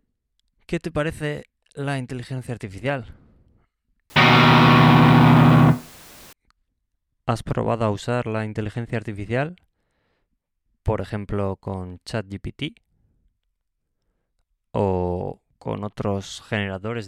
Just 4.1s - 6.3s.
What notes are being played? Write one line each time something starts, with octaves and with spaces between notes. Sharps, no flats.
D#2 B2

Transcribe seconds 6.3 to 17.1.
¿Has probado a usar la inteligencia artificial? Por ejemplo, con ChatGPT o con otros generadores